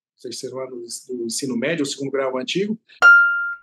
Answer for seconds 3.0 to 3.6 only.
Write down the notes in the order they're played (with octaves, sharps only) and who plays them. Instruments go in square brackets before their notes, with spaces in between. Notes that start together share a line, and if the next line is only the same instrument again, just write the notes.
[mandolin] F6